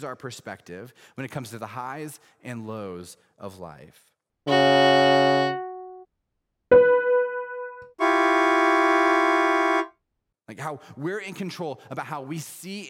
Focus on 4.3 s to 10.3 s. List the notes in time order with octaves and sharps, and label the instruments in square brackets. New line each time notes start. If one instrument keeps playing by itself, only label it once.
[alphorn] C#3 [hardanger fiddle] F#4
[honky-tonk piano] B4
[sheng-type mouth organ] E4 F4 G4 C#6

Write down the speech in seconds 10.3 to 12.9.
Like how we're in control about how we see